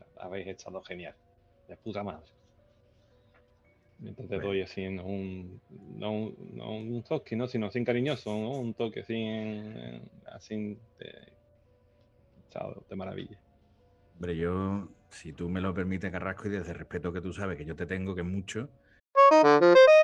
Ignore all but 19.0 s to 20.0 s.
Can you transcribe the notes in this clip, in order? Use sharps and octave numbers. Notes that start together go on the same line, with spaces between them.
C#5
D#4
D3
F3
C5
D#5